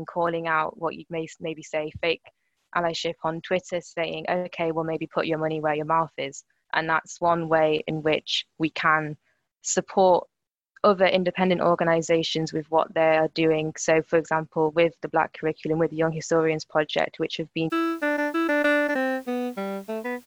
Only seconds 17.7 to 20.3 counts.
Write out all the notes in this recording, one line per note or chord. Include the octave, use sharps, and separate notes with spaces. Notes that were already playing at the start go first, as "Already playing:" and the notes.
E4
D4
D4
E4
D4
D4
D4
C4
B3
G3
A3
B3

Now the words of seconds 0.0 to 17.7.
calling out what you may maybe say fake allyship on Twitter, saying, okay, well, maybe put your money where your mouth is. And that's one way in which we can support other independent organizations with what they are doing. So, for example, with the Black Curriculum, with the Young Historians Project, which have been